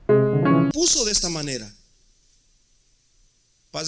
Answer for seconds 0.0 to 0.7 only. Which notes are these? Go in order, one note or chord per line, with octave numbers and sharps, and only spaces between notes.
C3 G#3
D3
F3 C#4
E3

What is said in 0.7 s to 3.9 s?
puso de esta manera. Paz